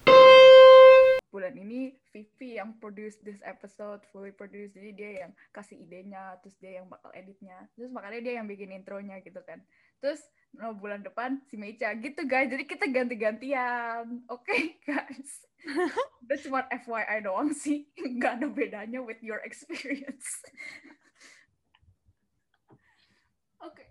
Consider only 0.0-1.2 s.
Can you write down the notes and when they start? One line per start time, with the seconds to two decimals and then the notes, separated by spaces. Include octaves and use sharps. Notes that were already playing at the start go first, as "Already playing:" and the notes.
0.08 C5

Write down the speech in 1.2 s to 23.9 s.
bulan ini Vivi yang produce this episode fully produce jadi dia yang kasih idenya terus dia yang bakal editnya. Terus makanya dia yang bikin intronya gitu kan. Terus no, bulan depan si Mecha. Gitu guys. Jadi kita ganti-gantian. Oke guys. Itu cuma FYI doang sih. Nggak ada bedanya with your experience. Oke